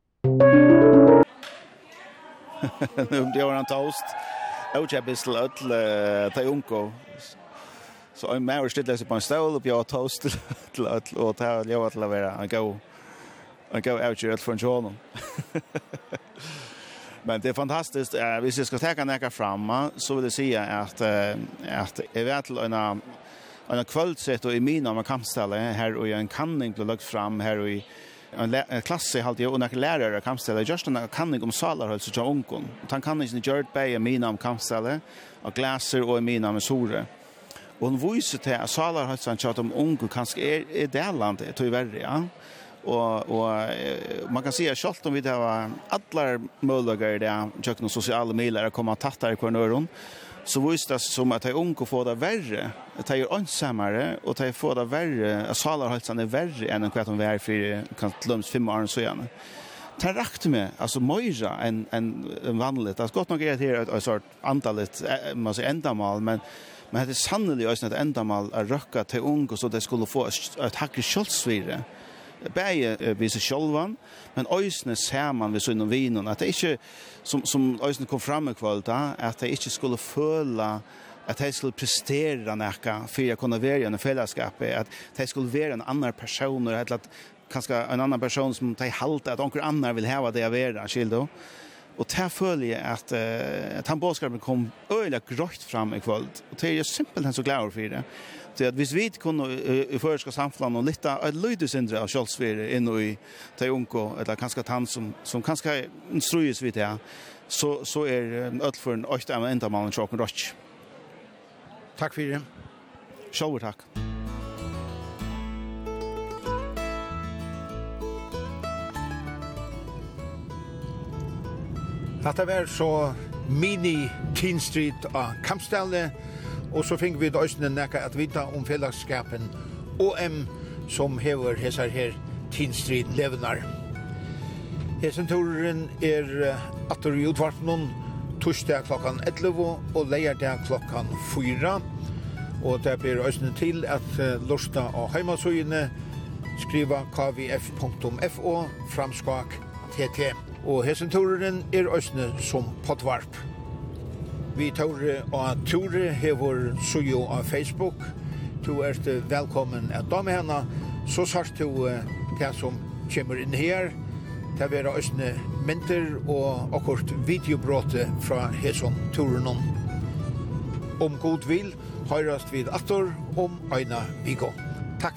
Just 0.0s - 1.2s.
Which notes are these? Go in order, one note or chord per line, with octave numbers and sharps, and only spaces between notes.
C3
C#5
D4
E4
A4
C#4
A#4